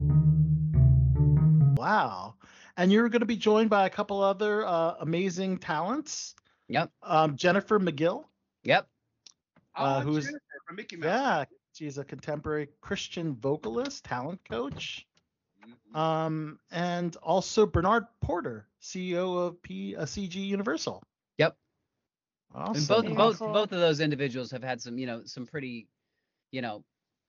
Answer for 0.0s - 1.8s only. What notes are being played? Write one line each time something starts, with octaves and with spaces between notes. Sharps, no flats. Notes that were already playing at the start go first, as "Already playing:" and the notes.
Already playing: D#2 D3
D#3
D2 C3
D3
D#3
C#3